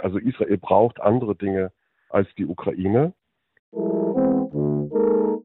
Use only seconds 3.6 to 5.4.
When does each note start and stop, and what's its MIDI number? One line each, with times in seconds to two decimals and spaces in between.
3.75 4.13 53
3.75 4.13 55
3.75 4.13 56
3.75 4.13 64
3.75 4.13 69
3.75 4.13 70
4.13 4.42 52
4.13 4.42 56
4.13 4.42 59
4.13 4.42 60
4.53 4.82 38
4.92 5.33 56
4.92 5.33 58
4.92 5.33 63
4.92 5.33 69
4.92 5.33 70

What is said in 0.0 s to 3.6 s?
Also Israel braucht andere Dinge als die Ukraine.